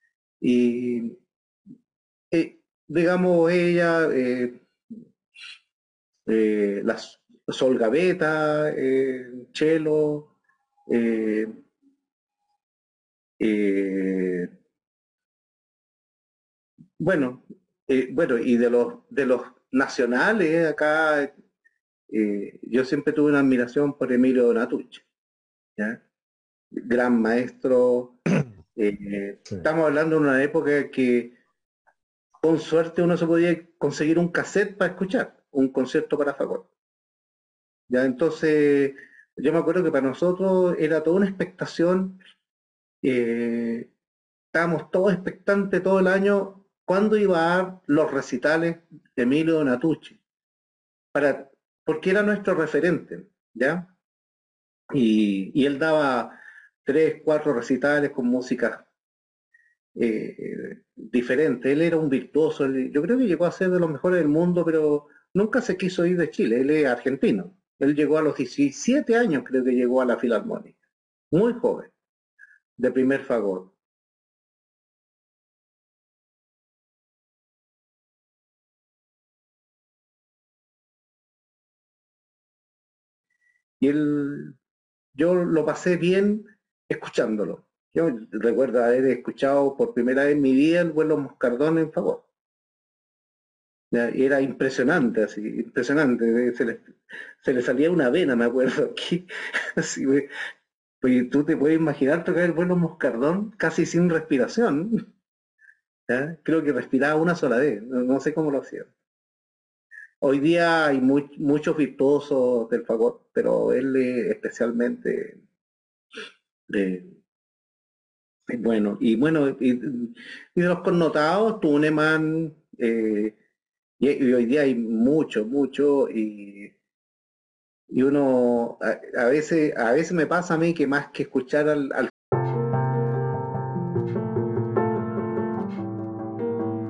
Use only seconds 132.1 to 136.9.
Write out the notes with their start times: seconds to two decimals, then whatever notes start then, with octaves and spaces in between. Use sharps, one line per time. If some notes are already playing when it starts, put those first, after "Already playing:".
132.32 C3 F4 A4
132.53 A#3
132.73 C3
132.94 A#3
133.14 A#3 G4
133.34 C3
133.54 C3
133.75 F3
133.95 A#2
134.15 A3
134.36 A#2
134.56 A#2
134.76 A3 F4 A4
134.96 A3
135.17 A3
135.37 A3
135.57 G3 G4
135.78 A2
135.98 A2
136.19 A2
136.39 A#3
136.59 A2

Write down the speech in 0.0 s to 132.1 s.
y eh, digamos ella eh, eh, las sol gaveta, eh, bueno, eh, bueno, y de los de los nacionales acá, eh, yo siempre tuve una admiración por Emilio Donatucci, gran maestro. Estamos hablando de una época que con suerte uno se podía conseguir un cassette para escuchar, un concierto para fagot. Ya entonces, yo me acuerdo que para nosotros era toda una expectación eh, estábamos todos expectantes todo el año cuándo iba a dar los recitales de Emilio Donatucci, para, porque era nuestro referente, ¿ya? Y, él daba tres, cuatro recitales con música eh, diferente. Él era un virtuoso, yo creo que llegó a ser de los mejores del mundo, pero nunca se quiso ir de Chile, él es argentino. Él llegó a los 17 años, creo que llegó a la Filarmónica, muy joven de primer favor. Y él, yo lo pasé bien escuchándolo. Yo recuerdo haber escuchado por primera vez en mi vida el vuelo Moscardón en favor. Era impresionante, así, impresionante. Se le, se le salía una vena, me acuerdo aquí. Así, pues tú te puedes imaginar tocar el vuelo moscardón casi sin respiración. Creo que respiraba una sola vez, no, sé cómo lo hacía. Hoy día hay muchos virtuosos del fagot, pero él especialmente eh, bueno. Y bueno, y, de los connotados, Tuneman, eh, y, y, hoy día hay mucho, mucho, y y uno a, veces a veces me pasa a mí que más que escuchar al,